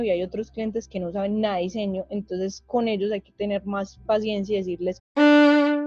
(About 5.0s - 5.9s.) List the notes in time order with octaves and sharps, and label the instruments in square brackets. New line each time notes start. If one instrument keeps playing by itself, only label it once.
[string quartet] D4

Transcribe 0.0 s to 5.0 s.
y hay otros clientes que no saben nada de diseño, entonces con ellos hay que tener más paciencia y decirles